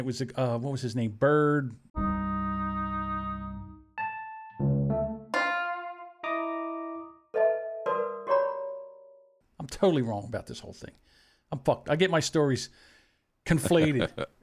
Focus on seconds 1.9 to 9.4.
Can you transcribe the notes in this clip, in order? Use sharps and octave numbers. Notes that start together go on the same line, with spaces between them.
C2 G2 G3 D#4
A5
C#2
A3
F4
E4 D#5 A#5 D6 D#6
A4 B4 D#5 E5 A5
F#4 A#4 B4 D5 A5 D#6
F#4 G4 C#5 D5 A#5 B5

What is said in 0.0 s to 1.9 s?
it was uh, what was his name? Bird.